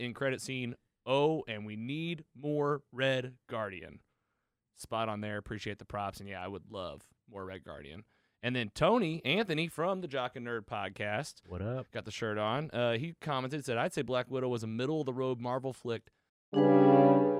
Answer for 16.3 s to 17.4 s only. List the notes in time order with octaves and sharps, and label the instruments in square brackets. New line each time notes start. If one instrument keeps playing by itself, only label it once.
[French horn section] C#3 G3 [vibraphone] D4 G#4 B4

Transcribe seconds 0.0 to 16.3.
in credit scene. Oh, and we need more Red Guardian. Spot on there. Appreciate the props. And yeah, I would love more Red Guardian. And then Tony Anthony from the Jock and Nerd podcast What up? got the shirt on. Uh, he commented, said, I'd say Black Widow was a middle of the road Marvel flick.